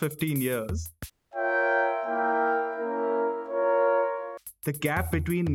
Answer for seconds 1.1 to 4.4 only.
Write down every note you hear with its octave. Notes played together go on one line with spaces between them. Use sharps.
F4 A#4 C#5 E5 G5
A#3 E4 A#4 E5 G5
A#3 C#4 E4 A#4
F4 A#4 C#5